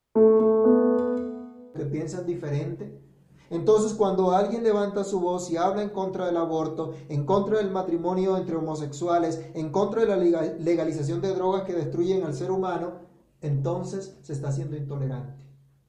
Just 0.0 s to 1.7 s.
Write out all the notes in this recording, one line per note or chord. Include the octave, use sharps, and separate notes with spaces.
A3
A3
B3